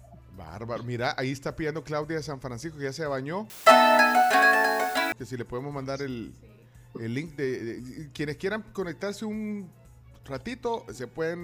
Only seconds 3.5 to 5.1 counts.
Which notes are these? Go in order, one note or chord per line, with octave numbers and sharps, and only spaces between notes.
B3 D#4 F#4 A4 E5
G#5
F#5
A3 C#4 F#4 G#5
G#5
A5
G#5
F#5
C#4 E4